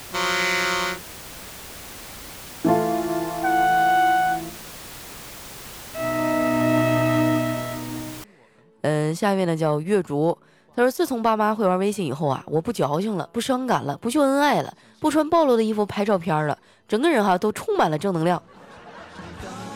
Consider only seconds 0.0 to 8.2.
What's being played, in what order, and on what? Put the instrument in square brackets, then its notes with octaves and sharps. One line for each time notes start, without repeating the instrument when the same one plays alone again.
[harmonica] F3 F#3
[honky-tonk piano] E3 A3 F4
[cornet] F#5
[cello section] B2 D#4 [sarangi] E5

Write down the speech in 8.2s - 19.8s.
嗯，下一位呢叫月竹，他说自从爸妈会玩微信以后啊，我不矫情了，不伤感了，不秀恩爱了，不穿暴露的衣服拍照片了，整个人哈都充满了正能量。